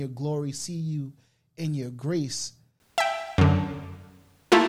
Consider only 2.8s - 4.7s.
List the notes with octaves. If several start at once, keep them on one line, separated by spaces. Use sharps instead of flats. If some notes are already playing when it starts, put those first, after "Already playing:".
E5 G5
F#2 D3
A3 A#3 E4 F4 A4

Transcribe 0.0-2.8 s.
your glory, see you in your grace,